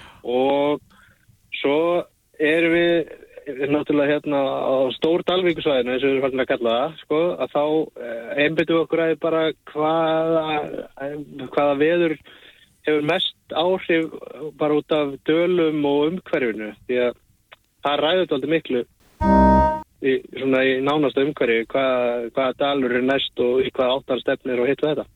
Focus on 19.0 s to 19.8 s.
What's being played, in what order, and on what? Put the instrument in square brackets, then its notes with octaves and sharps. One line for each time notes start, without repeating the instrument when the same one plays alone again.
[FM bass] C2 [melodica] D#4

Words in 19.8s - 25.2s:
í, svona í nánasta umhverfi hvað, hvaða dalur er næst og í hvaða áttanstefnir og hitt og þetta.